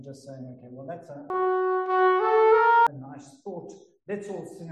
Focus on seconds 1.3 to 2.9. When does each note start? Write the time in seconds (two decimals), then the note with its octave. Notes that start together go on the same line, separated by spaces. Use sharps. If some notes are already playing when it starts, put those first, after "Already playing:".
Already playing: F#4
1.87 F#4
2.20 A4
2.52 A#4